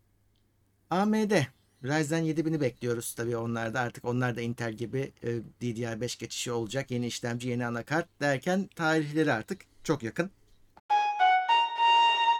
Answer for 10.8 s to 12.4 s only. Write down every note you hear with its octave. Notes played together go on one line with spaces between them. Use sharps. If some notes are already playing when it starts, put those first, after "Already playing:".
G#5
F#5
A#5
A#5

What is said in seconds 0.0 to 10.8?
AMD Ryzen 7000'i bekliyoruz tabii onlarda artık onlar da Intel gibi e, DDR5 geçişi olacak. Yeni işlemci, yeni anakart derken tarihleri artık çok yakın.